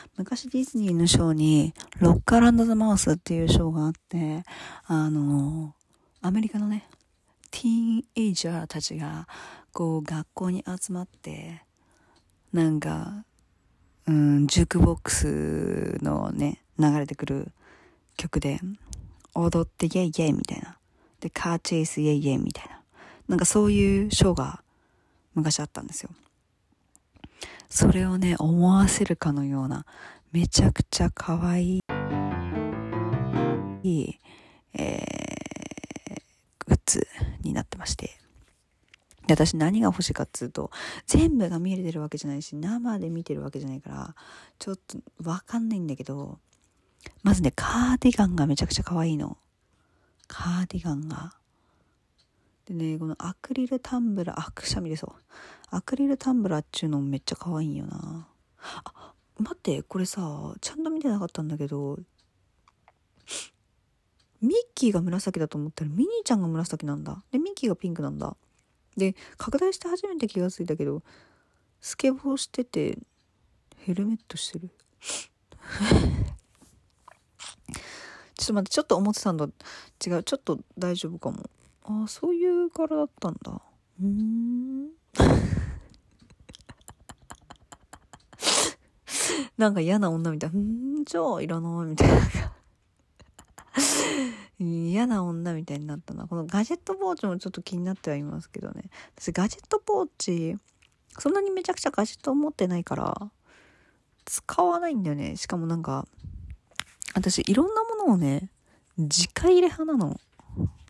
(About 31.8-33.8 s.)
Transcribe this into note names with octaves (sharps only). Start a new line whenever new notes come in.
G1
G2 D3
F2
D#3 A3
A1
A2 F3
C2
C3 D#3 A#3 F4
G2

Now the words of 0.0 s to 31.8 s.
昔ディズニーのショーに、ロッカーランドザ・マウスっていうショーがあって、あの、アメリカのね、ティーンエイジャーたちが、こう、学校に集まって、なんか、うん、ジュークボックスのね、流れてくる曲で、踊ってイェイイェイみたいな。で、カーチェイスイェイイェイみたいな。なんかそういうショーが昔あったんですよ。それをね、思わせるかのような、めちゃくちゃ可愛